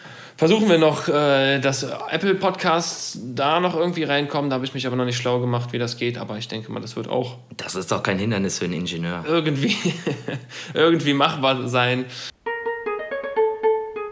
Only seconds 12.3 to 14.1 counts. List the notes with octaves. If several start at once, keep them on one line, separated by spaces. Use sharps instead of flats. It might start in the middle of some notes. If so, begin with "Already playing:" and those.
A#4
A#4
G#4
D#5
C#5
C#5
A4
A4
G#4